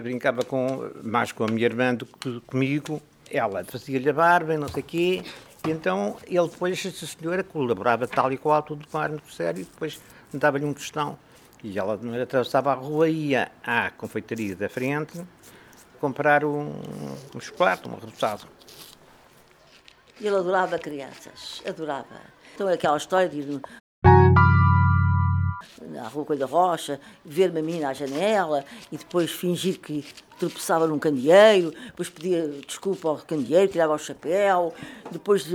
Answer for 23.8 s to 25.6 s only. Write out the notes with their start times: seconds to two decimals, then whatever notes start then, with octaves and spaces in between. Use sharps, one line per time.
24.04 F#2 C3 E3 F#4 G#5 A#5
24.36 B5 D6 F6